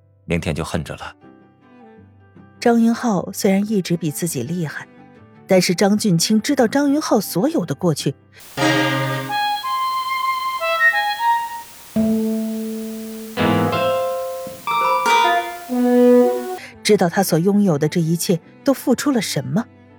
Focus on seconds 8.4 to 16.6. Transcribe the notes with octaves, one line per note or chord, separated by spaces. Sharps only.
C3 D#4
G#5
C6
E5
A#6
G#5
A#5
A3
G#2 E3 G#3 A#3 B3
C5 E5 F5
A#5 D6 E6
C5 B5
A#4 B4 D#6
F4
B3
F#4